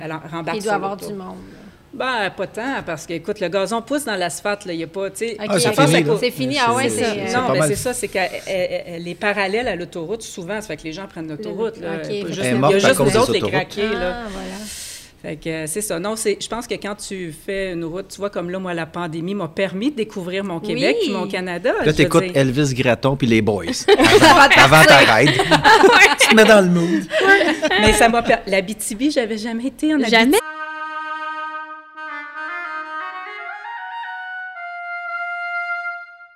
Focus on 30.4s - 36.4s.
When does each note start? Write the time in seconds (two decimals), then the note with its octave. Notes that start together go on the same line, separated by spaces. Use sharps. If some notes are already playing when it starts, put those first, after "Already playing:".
Already playing: D#4
31.96 D#4
32.09 D4
32.35 D#4
32.48 F4
32.65 D#4
32.83 D#4
33.00 F#4
33.13 F#4
33.26 G#4
33.39 F5
33.52 G#5
33.65 A#5
33.78 F#5
33.91 A#5
34.04 F#5
34.55 F5
35.07 F5